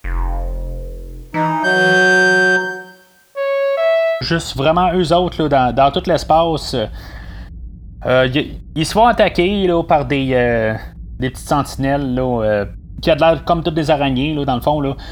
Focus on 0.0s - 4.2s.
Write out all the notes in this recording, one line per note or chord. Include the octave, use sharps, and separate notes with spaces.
F1
E3 D#4
F#3 G6
C#5
E5